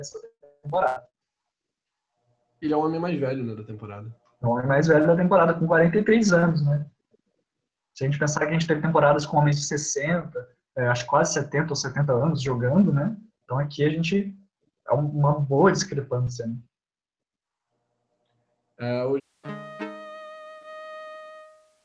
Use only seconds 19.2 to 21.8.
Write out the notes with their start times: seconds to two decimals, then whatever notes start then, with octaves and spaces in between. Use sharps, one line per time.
19.45 D3 G#3 D#5
19.79 G#3 D#4 A4
20.65 D#5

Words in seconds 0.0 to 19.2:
nessa temporada. Ele é o homem mais velho né, da temporada. É o homem mais velho da temporada, com 43 anos, né? Se a gente pensar que a gente teve temporadas com homens de 60, é, acho quase 70 ou 70 anos jogando, né? Então aqui a gente é uma boa discrepância. Né? É, o